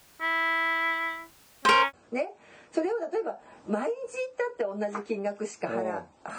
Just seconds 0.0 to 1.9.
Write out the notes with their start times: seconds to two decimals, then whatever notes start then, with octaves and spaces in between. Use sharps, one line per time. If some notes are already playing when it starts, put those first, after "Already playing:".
0.21 E4
1.65 C#4 A#4 C5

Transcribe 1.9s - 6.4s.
ね。それを例えば毎日行ったって同じ金額しか払う。